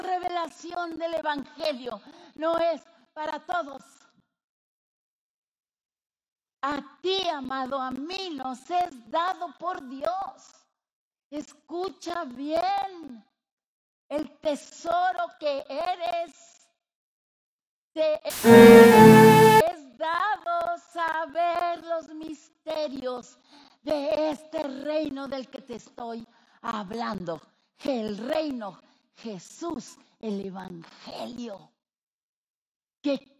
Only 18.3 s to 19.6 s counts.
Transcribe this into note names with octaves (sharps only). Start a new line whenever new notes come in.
B2 G#3 A#3 B3 A#4
D2 C3 E3 A3 A4